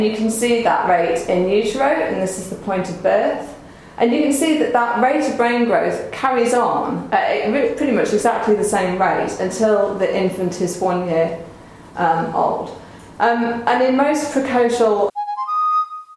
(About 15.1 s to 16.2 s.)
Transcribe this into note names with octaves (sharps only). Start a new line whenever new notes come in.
G#5
G#5
C6
D#6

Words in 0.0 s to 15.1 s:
you can see that rate in utero, and this is the point of birth. And you can see that that rate of brain growth carries on at pretty much exactly the same rate until the infant is one year um, old. Um, and in most precocial